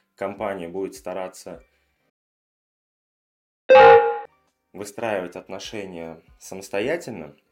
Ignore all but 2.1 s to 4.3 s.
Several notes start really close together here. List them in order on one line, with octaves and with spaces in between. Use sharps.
C5 G#5 A#4